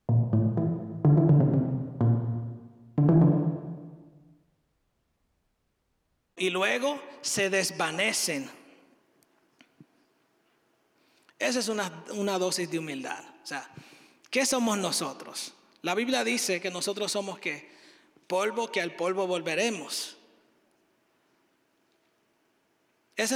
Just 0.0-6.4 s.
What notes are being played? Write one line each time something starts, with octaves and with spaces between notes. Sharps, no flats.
A#2
A2
E3
D3
E3
D3
C3
C3
A#2
D3
E3
D3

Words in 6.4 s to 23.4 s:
y luego se desvanecen. Esa es una, una dosis de humildad. O sea, ¿qué somos nosotros? La Biblia dice que nosotros somos que polvo que al polvo volveremos. Esa